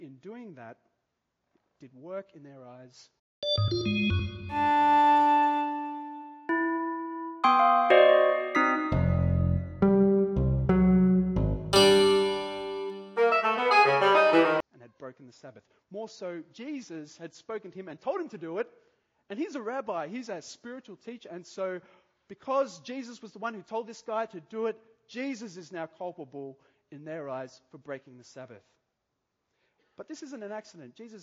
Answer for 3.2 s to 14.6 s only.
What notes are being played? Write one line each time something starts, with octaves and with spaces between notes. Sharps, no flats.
D5
G#2
F4
G#3
F#2
D4 A5
E4
B3 G5 C6 D#6
F5
F#4 C5 D5 D#5
C4 D#4 D#6 B6
F1
G3
C2
F#3
G#1
G3 D4
A#3
E5
A3
B3
G#4
C#3
G3
D#4
E3
D#3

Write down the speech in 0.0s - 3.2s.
in doing that, did work in their eyes